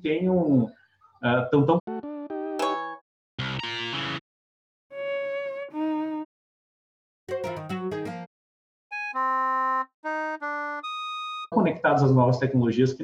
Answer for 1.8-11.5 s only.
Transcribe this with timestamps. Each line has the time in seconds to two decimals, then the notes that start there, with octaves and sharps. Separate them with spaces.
1.87 A3 F#4
2.03 D4
2.30 D#4 G4
2.59 E3 C#5
3.39 C2
3.60 F4 A#5
3.93 C#3 E3
4.95 C#5
5.72 D#4
7.29 F#4 C5
7.44 E3 F4 A#4
7.56 D#3
7.69 F#3 F#4
7.91 D#3 D#4 G#4
8.05 F3 A#3
8.92 G#5
9.14 C4
10.04 D#4
10.41 D4
10.83 D#6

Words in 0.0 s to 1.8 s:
tenham uh, tão